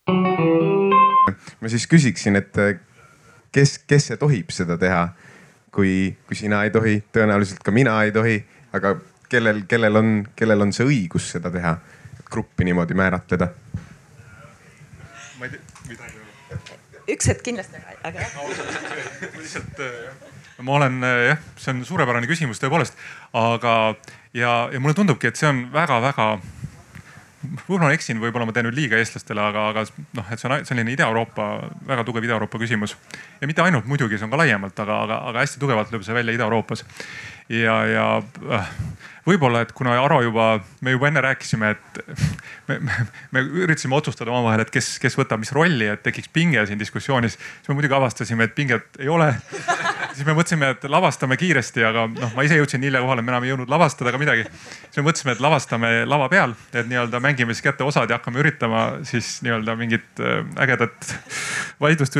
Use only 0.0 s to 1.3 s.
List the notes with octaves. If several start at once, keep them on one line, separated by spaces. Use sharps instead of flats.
F#3
F#4
E3
G3
C5
C6